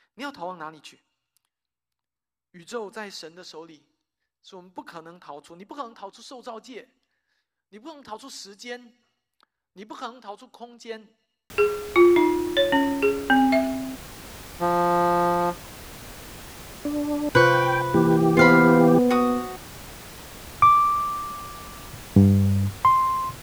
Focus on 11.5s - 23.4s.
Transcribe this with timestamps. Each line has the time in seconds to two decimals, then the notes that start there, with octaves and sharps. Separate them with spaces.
11.58 G#4
11.96 F4
12.16 D#4
12.57 C#5
12.72 C#4
13.02 G#4
13.30 C4
13.52 E5
14.60 F3
16.85 D4
17.35 C3 F4 B4 C5 G5 C#6
17.94 E3 A#3 G4
18.37 B3 F4 B4 C5 F5 B5
19.10 F#4 D#6
20.62 D6
22.16 G2
22.85 C6